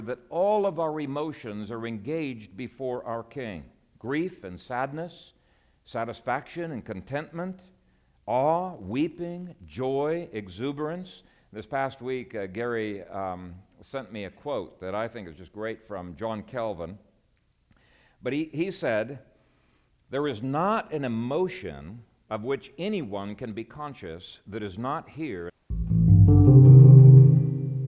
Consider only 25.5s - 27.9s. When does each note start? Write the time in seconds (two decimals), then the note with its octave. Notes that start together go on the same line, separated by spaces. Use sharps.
25.70 A1
25.90 A1
26.08 G2
26.28 D3
26.47 C3
26.66 D#3
26.85 C3
27.03 D#3